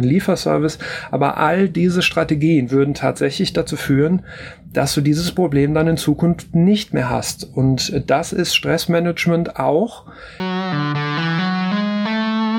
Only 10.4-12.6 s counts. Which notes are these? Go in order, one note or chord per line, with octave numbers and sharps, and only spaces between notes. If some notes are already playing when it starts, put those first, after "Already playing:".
Already playing: F#3
D3
D3
E3
F#3
G#3
A3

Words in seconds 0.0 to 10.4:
ein Lieferservice. Aber all diese Strategien würden tatsächlich dazu führen, dass du dieses Problem dann in Zukunft nicht mehr hast. Und das ist Stressmanagement auch